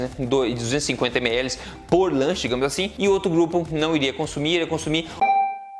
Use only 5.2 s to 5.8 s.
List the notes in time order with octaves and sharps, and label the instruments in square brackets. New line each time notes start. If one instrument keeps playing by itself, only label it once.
[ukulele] G5